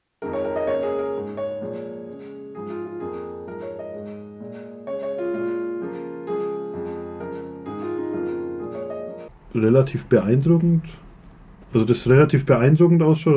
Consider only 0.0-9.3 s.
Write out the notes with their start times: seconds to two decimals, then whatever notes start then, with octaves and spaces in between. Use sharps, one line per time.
0.22 F2 D#3 G#3 A#4
0.33 C#5
0.45 A#4
0.56 D#5
0.67 C#3 A#3 C#5
0.83 G#4
0.99 A#4
1.15 G#2 G#3
1.37 C#5
1.61 A#2 F3 G#3
2.08 C#3 G#3
2.54 G#2 F3 G#3 G#4
2.70 F4
2.85 F4
3.00 F2 F3 A#3 G#4
3.47 G#2 F3 G#3 A#4
3.62 C#5
3.79 D#5
3.94 G#2 G#3
4.41 A#2 G#3
4.87 C#3 G#3 C#5
5.03 C#5
5.18 F4
5.34 A#2 G#3 F4
5.80 C#3 F3 A#3
6.27 C#3 F3 G#3 G#4
6.73 F2 F3 G#3
7.19 C#3 F3 G#3 A#4
7.66 G#2 D#3 G#3 G#4
7.82 F4
7.98 D#4
8.13 F2 C#3 F3 A#3 F4
8.59 A#2 F3 G#3 G#4
8.75 C#5
8.90 D#5
9.07 F3 A#3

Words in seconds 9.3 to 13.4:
relativ beeindruckend. Also das relativ beeindruckend ausschaut,